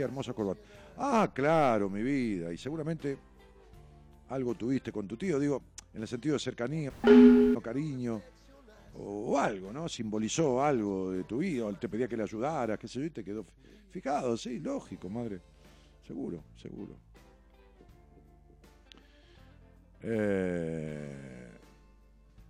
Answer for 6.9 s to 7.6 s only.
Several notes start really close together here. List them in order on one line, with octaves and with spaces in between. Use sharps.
A#3 G#4 B3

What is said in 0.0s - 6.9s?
hermosa corbata. Ah, claro, mi vida. Y seguramente algo tuviste con tu tío, digo, en el sentido de cercanía